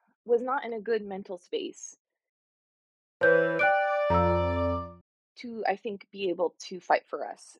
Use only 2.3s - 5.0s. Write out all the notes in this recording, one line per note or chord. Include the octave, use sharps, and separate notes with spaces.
E3 C5 C#5 G6
D5 G5 F#6 D7
F2 A#5 E6